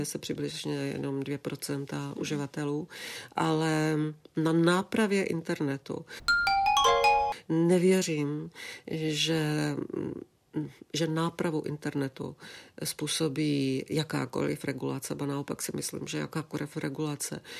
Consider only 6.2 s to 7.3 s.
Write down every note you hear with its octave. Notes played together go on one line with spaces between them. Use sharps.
F6
G5
G#5
C#6
A#4 C#5 F5 C6
G#5